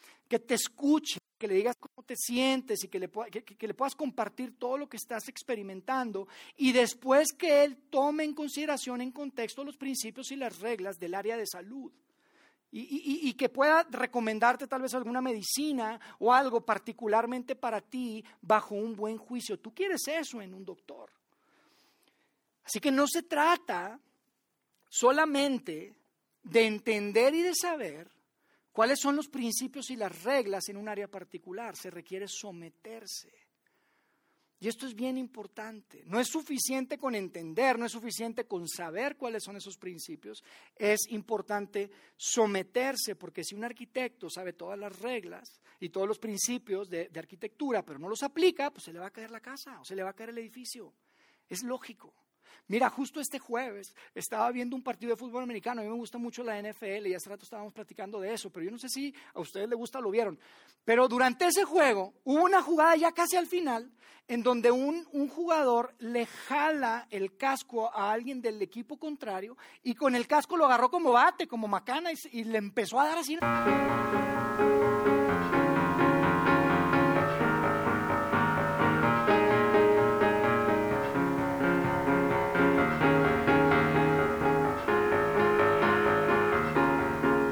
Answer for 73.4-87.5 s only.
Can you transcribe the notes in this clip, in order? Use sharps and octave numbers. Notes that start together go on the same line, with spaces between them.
A#2
G#3 C#4 G#4
A#2
G#3 C#4 G#4
A#2
G#3 C#4 G#4
A#2
G#3 C#4 G#4
F2
D#3 C#4 F4
F2
D#3 C#4 F4
F2
D#3 C#4 F4
F2
D#3 C#4 F4
G#1
G#2 D#3 A#3
G#1
G#2 D#3 A#3
G#1
G#2 D#3 A#3
G#1
G#2 D#3 A#3
A#2
G#3 D#4 G#4
A#2
G#3 D#4 G#4
A#2
G#3 D#4 G#4
A#2
G#3 D#4 G#4
C#2
C#3 F3
C#2
C#3 F3
C#2
C#3 F3
C#2
C#3 F3
D#2
D#3 C#4 G#4
D#2
D#3 C#4 G#4
D#2
D#3 C#4 G#4
D#2
D#3 C#4 G#4
G#1
G#2 G#3 F4
G#1
G#2 G#3 F4
G#1
G#2 G#3 F4
G#1
G#2 G#3 F4
D#2
C#3 A#3 F4 G#4
D#2
C#3 A#3 F4 G#4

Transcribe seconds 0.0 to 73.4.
que te escuche, que le digas cómo te sientes y que le, que le puedas compartir todo lo que estás experimentando y después que él tome en consideración en contexto los principios y las reglas del área de salud. Y, que pueda recomendarte tal vez alguna medicina o algo particularmente para ti bajo un buen juicio. Tú quieres eso en un doctor. Así que no se trata solamente de entender y de saber cuáles son los principios y las reglas en un área particular. Se requiere someterse. Y esto es bien importante. No es suficiente con entender, no es suficiente con saber cuáles son esos principios. Es importante someterse, porque si un arquitecto sabe todas las reglas y todos los principios de, arquitectura, pero no los aplica, pues se le va a caer la casa o se le va a caer el edificio. Es lógico. Mira, justo este jueves estaba viendo un partido de fútbol americano. A mí me gusta mucho la NFL y hace rato estábamos platicando de eso, pero yo no sé si a ustedes les gusta o lo vieron. Pero durante ese juego hubo una jugada ya casi al final en donde un, jugador le jala el casco a alguien del equipo contrario y con el casco lo agarró como bate, como macana y le empezó a dar así en